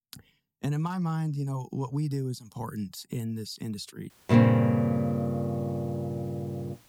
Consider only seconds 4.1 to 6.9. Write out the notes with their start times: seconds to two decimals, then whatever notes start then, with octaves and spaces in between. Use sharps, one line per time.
4.29 G2 A#2 C#3 A#3 C4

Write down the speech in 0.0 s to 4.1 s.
And in my mind, you know, what we do is important in this industry.